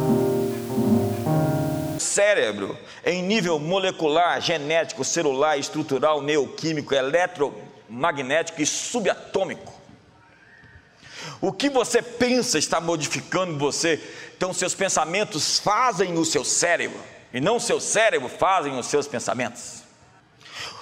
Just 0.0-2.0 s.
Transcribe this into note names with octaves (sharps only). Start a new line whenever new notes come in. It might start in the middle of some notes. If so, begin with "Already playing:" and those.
Already playing: C3 D#3
A#2
C3
A#2
G#2
A#2
D#3
C#3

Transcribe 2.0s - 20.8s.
cérebro em nível molecular, genético, celular, estrutural, neoquímico, eletromagnético e subatômico. O que você pensa está modificando você. Então, seus pensamentos fazem o seu cérebro, e não seu cérebro fazem os seus pensamentos.